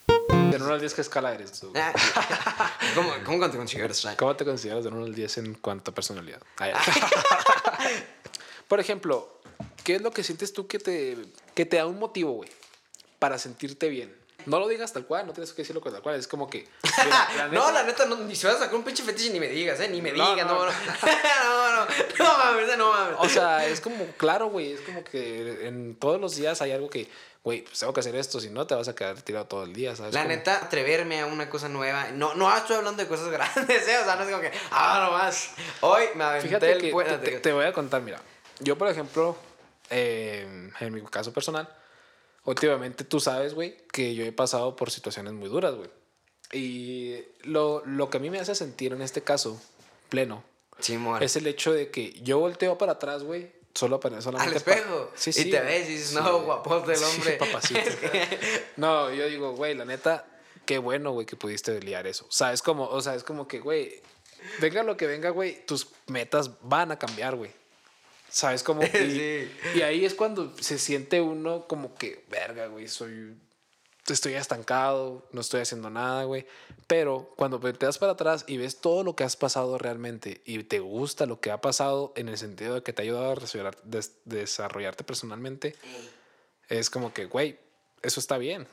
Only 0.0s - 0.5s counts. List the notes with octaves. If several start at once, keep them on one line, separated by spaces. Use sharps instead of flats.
A#4
C#3 F3 C5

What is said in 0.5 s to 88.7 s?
De 1 al 10, ¿qué escala eres tú? Ah, ¿Cómo, ¿Cómo te consideras? ¿Cómo te consideras de 1 al 10 en cuanto a personalidad? Ah. Por ejemplo, ¿qué es lo que sientes tú que te, que te da un motivo, güey, para sentirte bien? No lo digas tal cual, no tienes que decirlo tal cual. Es como que. mira, la no, la neta, no, ni se vas a sacar un pinche fetiche ni me digas, ¿eh? Ni me digas, no. no, no. No, no, no, mames, no mames. O sea, es como, claro, güey, es como que en todos los días hay algo que, güey, pues tengo que hacer esto, si no te vas a quedar tirado todo el día, ¿sabes? La neta, atreverme a una cosa nueva. No, no estoy hablando de cosas grandes, ¿eh? O sea, no es como que, ah, nomás. Hoy me aventé Fíjate el que te voy a contar, mira. Yo, por ejemplo, eh, en mi caso personal, últimamente tú sabes, güey, que yo he pasado por situaciones muy duras, güey. Y lo, lo que a mí me hace sentir en este caso pleno Sí, es el hecho de que yo volteo para atrás, güey, solo para Al solamente pa- espejo. Sí, y sí. te güey. ves y dices, no, guapote el hombre. papacito. No, yo digo, güey, la neta, qué bueno, güey, que pudiste liar eso. O sea, es como, o sea, es como que, güey, venga lo que venga, güey, tus metas van a cambiar, güey. ¿Sabes cómo? Y, Sí. y ahí es cuando se siente uno como que, verga, güey, soy. Estoy estancado, no estoy haciendo nada, güey. Pero cuando te das para atrás y ves todo lo que has pasado realmente y te gusta lo que ha pasado en el sentido de que te ha ayudado a desarrollar- des- desarrollarte personalmente, es como que, güey, eso está bien.